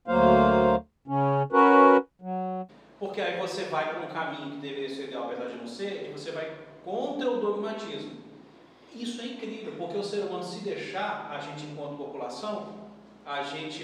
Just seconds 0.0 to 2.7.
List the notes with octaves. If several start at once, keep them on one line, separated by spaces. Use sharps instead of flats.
D2 F#3 A#3 C5 F5
C#3 C#4
C#4 F#4 A#4 B4
F#3